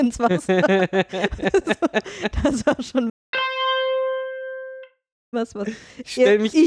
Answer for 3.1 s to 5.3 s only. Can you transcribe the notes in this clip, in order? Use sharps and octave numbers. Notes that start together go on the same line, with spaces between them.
C5 C6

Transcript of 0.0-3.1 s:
ins Wasser. das war schon